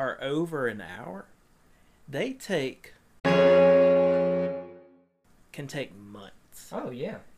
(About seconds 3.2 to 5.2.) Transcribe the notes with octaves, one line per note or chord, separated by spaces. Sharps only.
F2 G#4 C#5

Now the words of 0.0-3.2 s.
are over an hour. They take